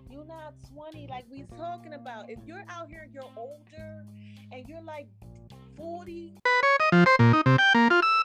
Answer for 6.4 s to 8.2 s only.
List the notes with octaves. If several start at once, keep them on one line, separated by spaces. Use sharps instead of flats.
B4
C#5
D#5
F3
C5
A#2
D#4
C3
G5
A#3
F4
E6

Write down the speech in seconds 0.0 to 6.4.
you're not 20, like we talking about. If you're out here, you're older, and you're like 40